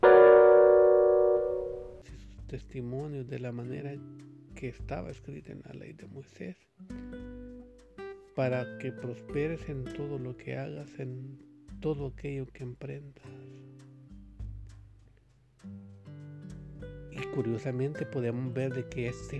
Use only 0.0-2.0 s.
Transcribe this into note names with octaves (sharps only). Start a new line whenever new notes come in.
F#4 A#4 B4 C#5 D5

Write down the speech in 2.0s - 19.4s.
y sus testimonios de la manera que estaba escrita en la ley de Moisés, para que prosperes en todo lo que hagas, en todo aquello que emprendas. Y curiosamente podemos ver de que este